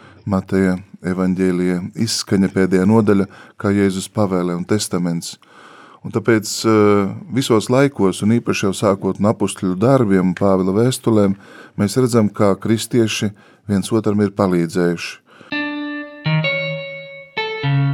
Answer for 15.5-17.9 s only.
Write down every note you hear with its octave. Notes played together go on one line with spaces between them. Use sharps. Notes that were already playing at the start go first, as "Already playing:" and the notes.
D4
D#3
C#5
A4
C#3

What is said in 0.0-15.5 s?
Mateja evaņģēlija izskaņa pēdējā nodaļa, kā Jēzus pavēlē un testaments. Un tāpēc uh, visos laikos, un īpaši jau sākot no apustļu darbiem un Pāvila vēstulēm, mēs redzam, kā kristieši viens otram ir palīdzējuši